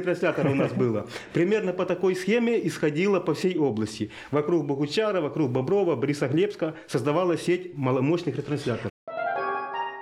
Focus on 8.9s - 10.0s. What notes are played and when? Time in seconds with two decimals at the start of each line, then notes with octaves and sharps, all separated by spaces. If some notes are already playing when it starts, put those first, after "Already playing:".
9.08 E5
9.17 F5
9.26 G5
9.36 G4 C#5 G#5
9.55 G#5
9.74 A#5